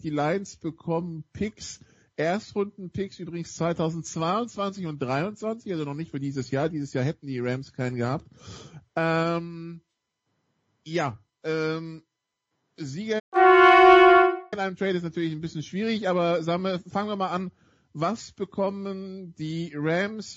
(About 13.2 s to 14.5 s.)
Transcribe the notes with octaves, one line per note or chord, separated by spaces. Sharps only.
F4 F#4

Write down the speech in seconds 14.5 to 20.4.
in einem Trade ist natürlich ein bisschen schwierig, aber sagen wir, fangen wir mal an. Was bekommen die Rams